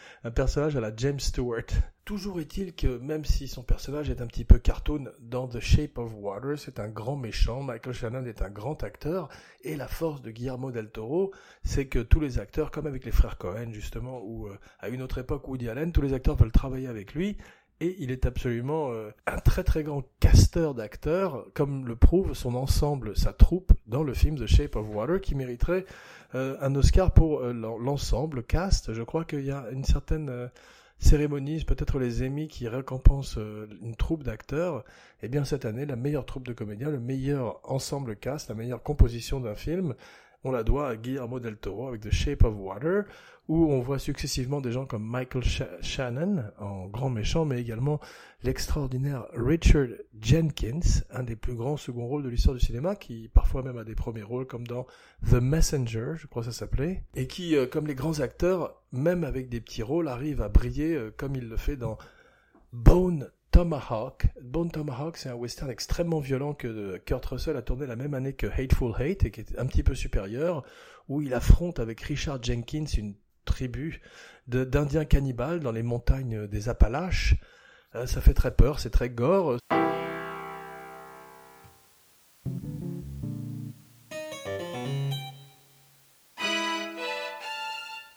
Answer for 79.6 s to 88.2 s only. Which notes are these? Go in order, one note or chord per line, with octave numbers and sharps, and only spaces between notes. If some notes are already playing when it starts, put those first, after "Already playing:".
C2 E3 E4 G4
C3 F3 F#3
A1 D3 G3 B3
C#3 F3
C#2
A#2 D3 G#3
D#4
C#5
G2
F3
B2
C#3
G5
G#3 E4 B5 D#6 F#6
B4 D5 E5 A5
A5 F6